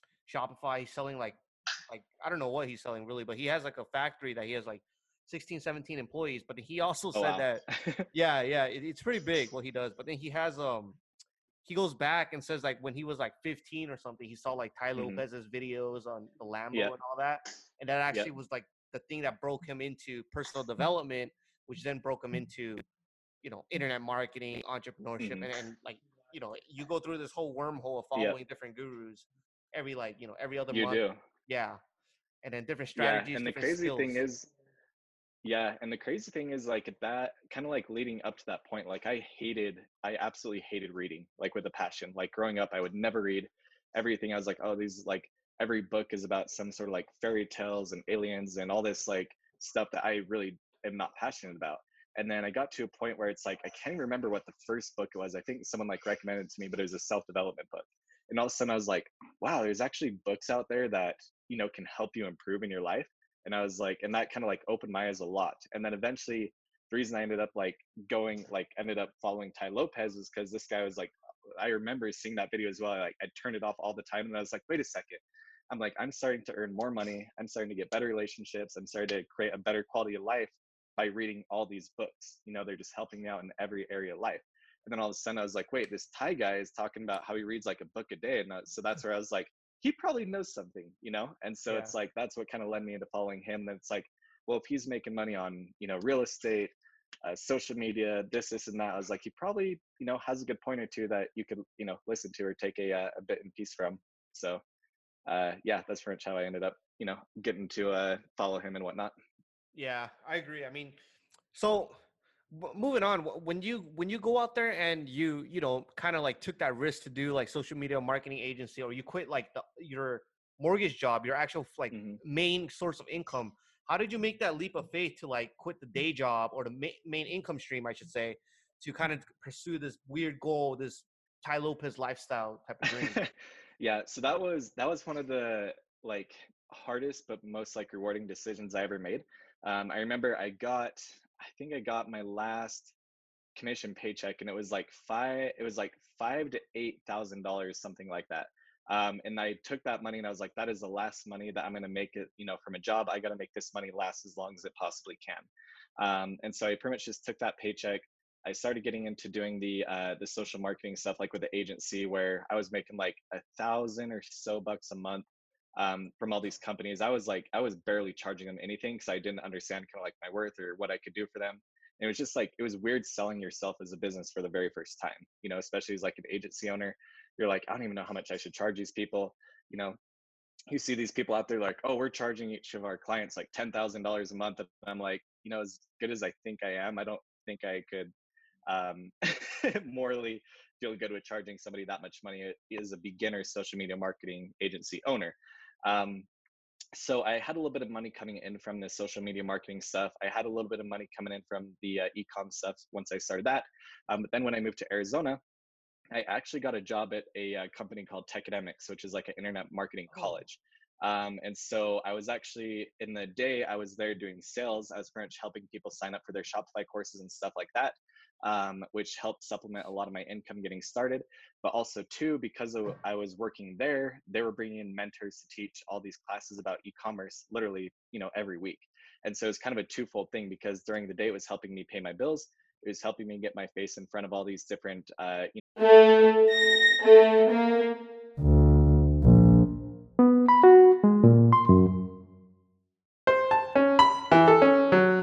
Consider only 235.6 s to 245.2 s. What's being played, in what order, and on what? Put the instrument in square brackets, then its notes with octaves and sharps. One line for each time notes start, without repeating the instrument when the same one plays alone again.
[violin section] A3
A#6
A3
A#3
[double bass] D2
A#1
[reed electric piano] B3
B5
F#4
G#3
A#2
C6
F#2
[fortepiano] C5
A5
C#4
B5
E3
A4
C#4
F#3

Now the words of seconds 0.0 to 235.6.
Shopify. He's selling like like I don't know what he's selling really, but he has like a factory that he has like 16, 17 employees. But he also Oh, said wow. that yeah, yeah, it, it's pretty big what he does. But then he has um he goes back and says like when he was like 15 or something, he saw like Tai Mhm. Lopez's videos on the Lambo Yeah. and all that, and that actually was like the thing that broke him into personal development, which then broke him into you know internet marketing, entrepreneurship, Mhm. and, and like you know you go through this whole wormhole of following different gurus every like you know every other you month, do. Yeah, and then different strategies. Yeah, and the crazy thing is, yeah, and the crazy thing is like that kind of like leading up to that point, like I hated, I absolutely hated reading, like with a passion. Like growing up, I would never read everything. I was like, oh, these like every book is about some sort of like fairy tales and aliens and all this like stuff that I really am not passionate about. And then I got to a point where it's like I can't even remember what the first book was. I think someone like recommended it to me, but it was a self-development book. And all of a sudden I was like, wow, there's actually books out there that, you know, can help you improve in your life. And I was like, and that kind of like opened my eyes a lot. And then eventually the reason I ended up like going, like ended up following Tai Lopez was because this guy was like, I remember seeing that video as well. I, Like I turned it off all the time and I was like, wait a second. I'm like, I'm starting to earn more money. I'm starting to get better relationships. I'm starting to create a better quality of life by reading all these books. You know, they're just helping me out in every area of life. And then all of a sudden I was like, wait, this Tai guy is talking about how he reads like a book a day. And so that's where I was like, he probably knows something, you know? And so Yeah. it's like, that's what kind of led me into following him. Then it's like, well, if he's making money on, you know, real estate, uh, social media, this, this, and that, I was like, he probably, you know, has a good point or two that you could, you know, listen to or take a, uh, a bit in piece from. So, uh, yeah, that's pretty much how I ended up, you know, getting to uh, follow him and whatnot. Yeah, I agree. I mean, so moving on, when you when you go out there and you you know kind of like took that risk to do like social media marketing agency, or you quit like the, your mortgage job, your actual like Mhm. main source of income. How did you make that leap of faith to like quit the day job or the ma- main income stream, I should say, to kind of pursue this weird goal, this Tai Lopez lifestyle type of dream? yeah, so that was that was one of the like hardest but most like rewarding decisions I ever made. Um, I remember I got I think I got my last commission paycheck and it was like five it was like five to eight thousand dollars something like that. Um, and i took that money and i was like that is the last money that i'm going to make it you know from a job. I got to make this money last as long as it possibly can. Um, and so i pretty much just took that paycheck. I started getting into doing the uh, the social marketing stuff like with the agency where i was making like a thousand or so bucks a month um, from all these companies i was like i was barely charging them anything because i didn't understand kind of like my worth or what i could do for them. It was just like it was weird selling yourself as a business for the very first time you know especially as like an agency owner. You're like i don't even know how much i should charge these people you know? You see these people out there like oh we're charging each of our clients like $10000 a month and i'm like you know as good as i think i am i don't think i could um, morally feel good with charging somebody that much money as a beginner social media marketing agency owner um, so I had a little bit of money coming in from the social media marketing stuff. I had a little bit of money coming in from the uh, e-com stuff once I started that. Um, but then when I moved to Arizona, I actually got a job at a uh, company called Techademics, which is like an internet marketing college. Um, and so I was actually in the day I was there doing sales. I was pretty much helping people sign up for their Shopify courses and stuff like that um, which helped supplement a lot of my income getting started. But also, too, because of, I was working there, they were bringing in mentors to teach all these classes about e-commerce, literally, you know, every week. And so it's kind of a twofold thing because during the day it was helping me pay my bills. It was helping me get my face in front of all these different, uh, you